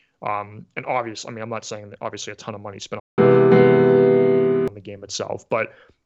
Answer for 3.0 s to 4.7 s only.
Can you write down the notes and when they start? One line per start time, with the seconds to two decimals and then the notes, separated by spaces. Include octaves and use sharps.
3.18 C3 E3 G#3 B3
3.52 C3 E3 G#3 B3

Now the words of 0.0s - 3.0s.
Um, and obviously, I mean, I'm not saying that obviously a ton of money spent